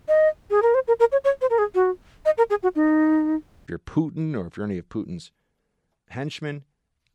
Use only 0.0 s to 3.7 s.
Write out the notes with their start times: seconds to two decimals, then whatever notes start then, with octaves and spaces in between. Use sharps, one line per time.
0.08 D#5
0.50 G#4
0.62 A#4
0.74 C5
0.88 A#4
1.00 A#4
1.12 C#5
1.24 C#5
1.41 C5
1.50 A#4
1.58 G#4
1.75 F#4
2.25 D#5
2.38 A#4
2.50 G#4
2.63 F#4
2.76 D#4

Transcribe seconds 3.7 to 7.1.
you're Putin or if you're any of Putin's henchmen?